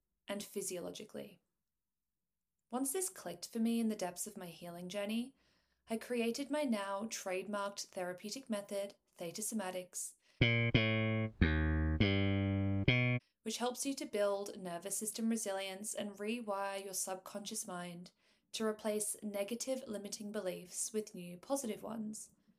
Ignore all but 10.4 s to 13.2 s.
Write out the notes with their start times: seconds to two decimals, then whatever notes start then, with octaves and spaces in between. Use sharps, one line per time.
10.41 A#2
10.74 A2
11.41 D#2
12.00 G2
12.88 B2